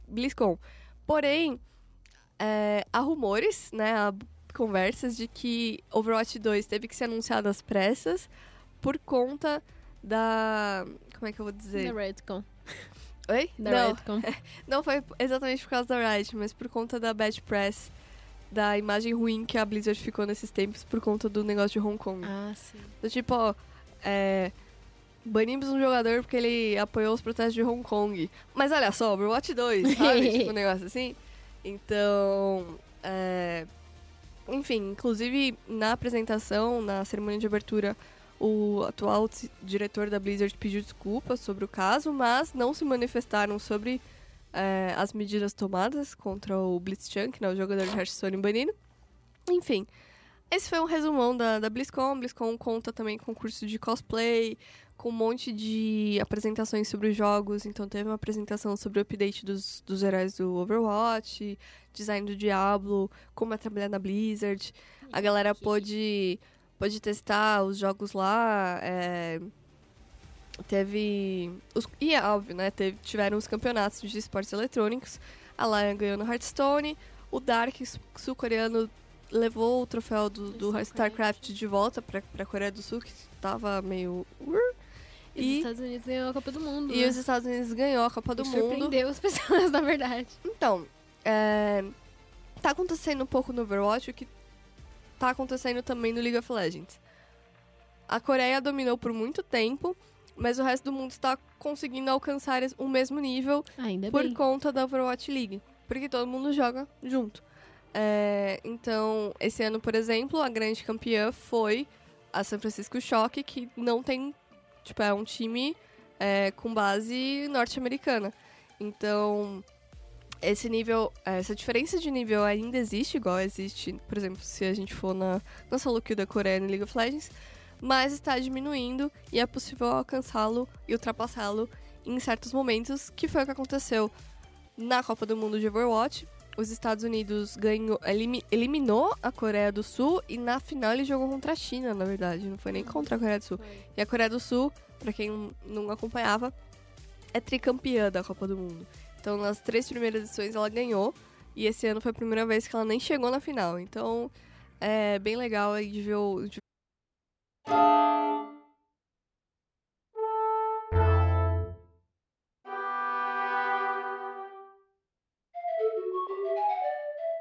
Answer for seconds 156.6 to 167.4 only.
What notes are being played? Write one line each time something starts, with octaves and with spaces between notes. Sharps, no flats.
A3 D4 G#4 F5
A4
F2 E4 A4
B3 G4
F5
E5
A4
F#4
C#6
G4
E5
G#5
F#5
D5
E5